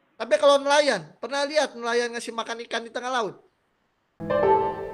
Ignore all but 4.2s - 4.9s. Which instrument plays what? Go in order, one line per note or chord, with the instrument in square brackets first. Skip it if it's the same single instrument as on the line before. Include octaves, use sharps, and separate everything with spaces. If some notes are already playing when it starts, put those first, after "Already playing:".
Already playing: [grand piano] G#2 E3
C5 D5
G4 A4